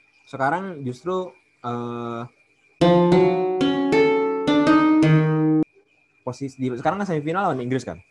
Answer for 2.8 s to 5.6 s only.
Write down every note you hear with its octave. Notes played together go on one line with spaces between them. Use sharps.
F3
F#3
C#4
A4
D4
D#4
D#3